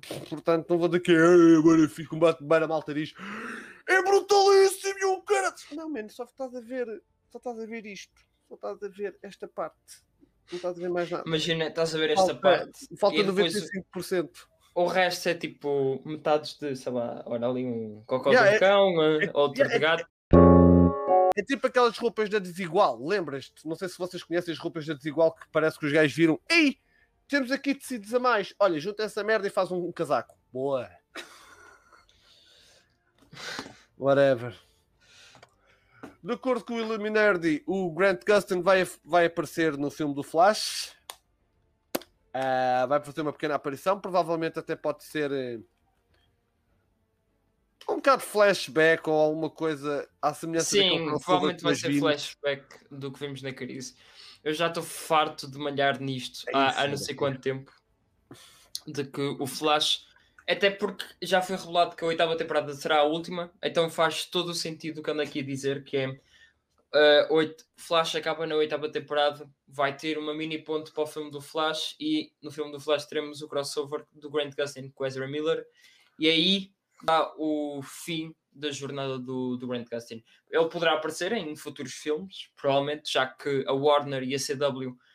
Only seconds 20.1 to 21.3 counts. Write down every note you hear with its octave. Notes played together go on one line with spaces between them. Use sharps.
F2 C#4 G#4 D5
C#4 F#4 C#5